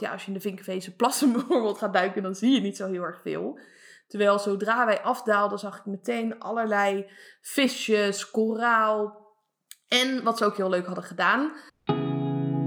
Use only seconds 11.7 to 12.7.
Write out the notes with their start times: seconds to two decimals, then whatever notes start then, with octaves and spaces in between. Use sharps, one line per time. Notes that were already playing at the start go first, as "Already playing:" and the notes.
11.89 C#3 E3 B3 E4 G#4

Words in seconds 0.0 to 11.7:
Ja, als je in de Vinkenveese plassen bijvoorbeeld gaat duiken, dan zie je niet zo heel erg veel. Terwijl zodra wij afdaalden, zag ik meteen allerlei visjes, koraal. En wat ze ook heel leuk hadden gedaan,